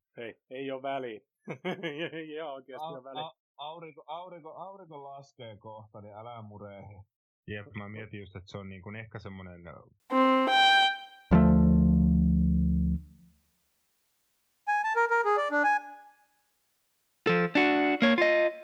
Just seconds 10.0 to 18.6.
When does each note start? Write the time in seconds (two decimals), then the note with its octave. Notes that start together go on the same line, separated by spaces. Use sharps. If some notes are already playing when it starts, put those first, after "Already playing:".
10.12 C4
10.50 G5
11.31 D2 F3 G3 A3
14.68 G#5
14.84 A5
14.96 A#4
15.10 A#4
15.25 G#4
15.37 D5
15.51 D4
15.64 G#5
17.27 F3 A4
17.55 D4 F#4
18.02 A#3 C#5
18.18 F4 D#5